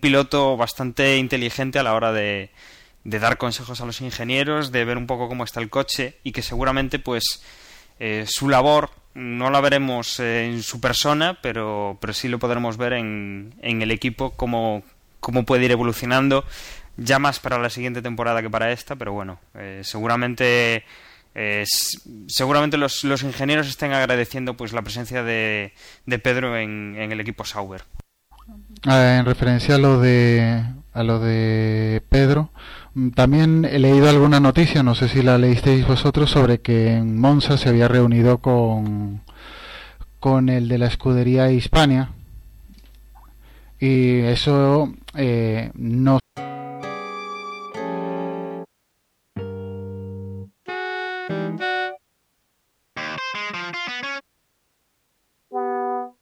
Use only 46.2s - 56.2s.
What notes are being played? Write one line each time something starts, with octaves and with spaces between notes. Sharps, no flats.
C#3 B3
G3 G#4 D6
F3 G3 A3 C#4 G#4
G2 A#4
F#4 G#4
E3 G3 G#3 D#4
F#4 D5 F#5
D#2
C5
G#3
F3
F4
B3
C#4
B3 G4